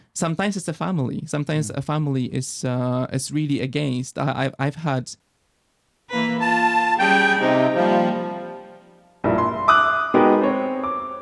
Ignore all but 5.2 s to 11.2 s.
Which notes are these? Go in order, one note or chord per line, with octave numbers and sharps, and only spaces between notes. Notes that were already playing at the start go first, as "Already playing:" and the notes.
E3 A#3 B4
F4 A5
G3 C#4 G#4 G5
C3 D#4
F3 G3 A#3
A#1 G2 E4 A#4
C6
E5 D6 D#6 F#6
G#3 B3 D#4 F#4 G4 A#4
C4 C#5
D6